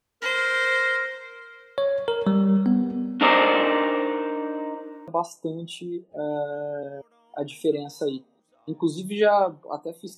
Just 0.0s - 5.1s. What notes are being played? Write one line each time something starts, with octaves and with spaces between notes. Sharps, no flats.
A#4 C5
C#5
A#4
G3
B3
D4 D#4 A#4 C5 D5